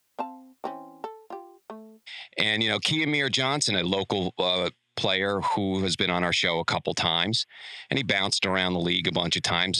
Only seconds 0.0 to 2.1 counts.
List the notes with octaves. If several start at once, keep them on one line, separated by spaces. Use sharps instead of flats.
C4 F5 A5
E3 C4 C#4
A4
F4 G4
A3